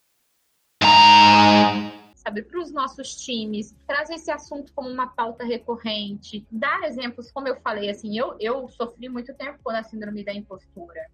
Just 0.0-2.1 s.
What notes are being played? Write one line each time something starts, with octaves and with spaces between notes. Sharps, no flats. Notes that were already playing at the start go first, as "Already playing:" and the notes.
G#2 A#5